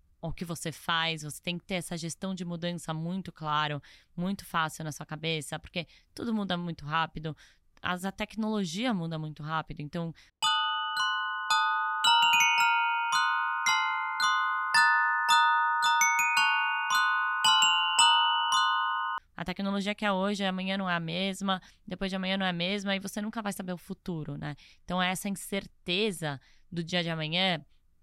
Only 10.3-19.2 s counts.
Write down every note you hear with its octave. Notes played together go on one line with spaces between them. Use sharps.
A5 D#6 F#6 F#7
C6 F#6
A5 D#6 F#6
A#5 F6 F#7
F7
D#7
C#7
A#5 F6
C6 D#6 F#6
A5 C6 F6 C7
C6 D#6 F#6
A#5 D#6 F#6 A6
A#5 D#6 F#6
A#5 D#6 F#6
C#7
D#7
A5 C#6 F#6 F7
C6 D#6 F#6
A5 C6 F6 F#7
F7
A#5 D#6 F#6 F#7
C6 D#6 F#6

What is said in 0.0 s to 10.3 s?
ao que você faz, você tem que ter essa gestão de mudança muito claro, muito fácil na sua cabeça, porque tudo muda muito rápido, as, a tecnologia muda muito rápido, então